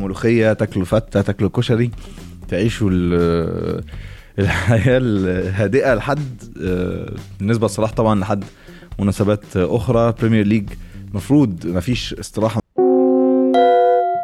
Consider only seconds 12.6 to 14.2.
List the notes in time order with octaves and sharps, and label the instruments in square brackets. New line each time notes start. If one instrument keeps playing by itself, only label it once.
[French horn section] C4 [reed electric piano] F#4
[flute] B4 [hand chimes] F5